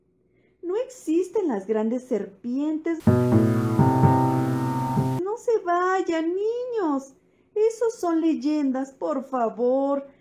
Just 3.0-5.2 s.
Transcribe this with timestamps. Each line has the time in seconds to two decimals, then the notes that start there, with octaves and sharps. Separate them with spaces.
3.07 B2
3.32 A2
3.79 C3
4.03 C3
4.97 C3